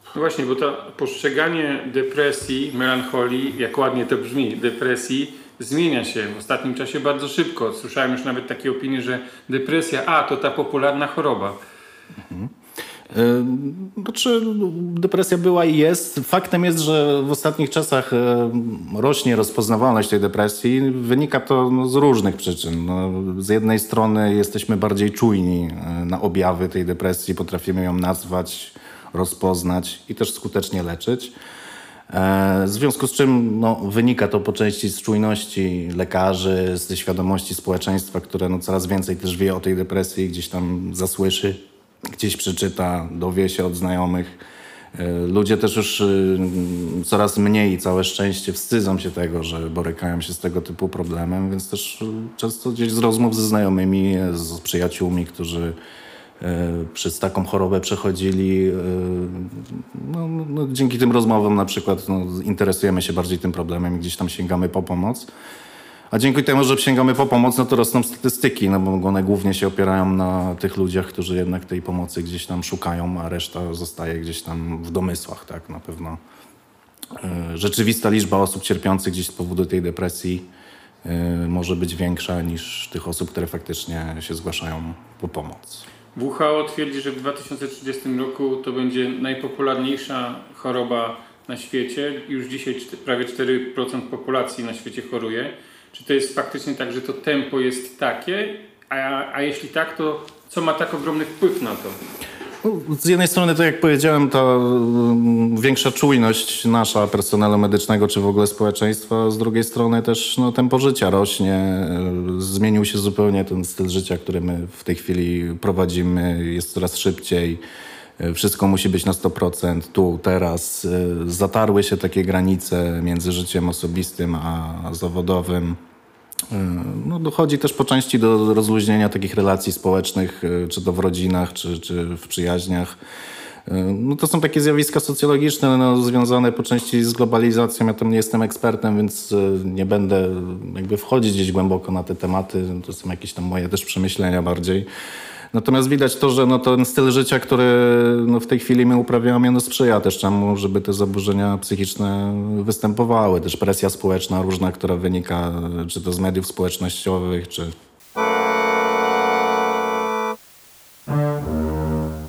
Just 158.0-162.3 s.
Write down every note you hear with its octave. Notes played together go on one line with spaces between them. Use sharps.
F#2 A3 A#3 B4 F#5 D6
D3
D#2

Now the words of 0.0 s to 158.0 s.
No właśnie, bo to postrzeganie depresji, melancholii, jak ładnie to brzmi, depresji, zmienia się w ostatnim czasie bardzo szybko. Słyszałem już nawet takie opinie, że depresja, a to ta popularna choroba. Mhm. Znaczy, depresja była i jest. Faktem jest, że w ostatnich czasach rośnie rozpoznawalność tej depresji. Wynika to no, z różnych przyczyn. No, z jednej strony jesteśmy bardziej czujni na objawy tej depresji, potrafimy ją nazwać, rozpoznać i też skutecznie leczyć. E, w związku z czym no, wynika to po części z czujności lekarzy, ze świadomości społeczeństwa, które no, coraz więcej też wie o tej depresji, gdzieś tam zasłyszy, gdzieś przeczyta, dowie się od znajomych. E, ludzie też już y, coraz mniej, całe szczęście, wstydzą się tego, że borykają się z tego typu problemem, więc też często gdzieś z rozmów ze znajomymi, z przyjaciółmi, którzy przez taką chorobę przechodzili. E, no, no, no, dzięki tym rozmowom na przykład no, interesujemy się bardziej tym problemem i gdzieś tam sięgamy po pomoc. A dzięki temu, że sięgamy po pomoc, no to rosną statystyki, no bo one głównie się opierają na tych ludziach, którzy jednak tej pomocy gdzieś tam szukają, a reszta zostaje gdzieś tam w domysłach, tak, na pewno. E, rzeczywista liczba osób cierpiących gdzieś z powodu tej depresji może być większa niż tych osób, które faktycznie się zgłaszają po pomoc. WHO twierdzi, że w 2030 roku to będzie najpopularniejsza choroba na świecie. Już dzisiaj prawie 4% populacji na świecie choruje. Czy to jest faktycznie tak, że to tempo jest takie? A, a jeśli tak, to co ma tak ogromny wpływ na to? Z jednej strony, tak jak powiedziałem, ta mm, większa czujność nasza, personelu medycznego, czy w ogóle społeczeństwa, z drugiej strony też no, tempo życia rośnie. Zmienił się zupełnie ten styl życia, który my w tej chwili prowadzimy, jest coraz szybciej. Wszystko musi być na 100%, tu, teraz. Zatarły się takie granice między życiem osobistym a zawodowym. No, dochodzi też po części do rozluźnienia takich relacji społecznych, czy to w rodzinach, czy, czy w przyjaźniach. E, no, to są takie zjawiska socjologiczne no, związane po części z globalizacją. Ja tam nie jestem ekspertem, więc e, nie będę jakby wchodzić gdzieś głęboko na te tematy. To są jakieś tam moje też przemyślenia bardziej. Natomiast widać to, że no ten styl życia, który no w tej chwili my uprawiamy, no sprzyja też temu, żeby te zaburzenia psychiczne występowały. Też presja społeczna różna, która wynika czy to z mediów społecznościowych, czy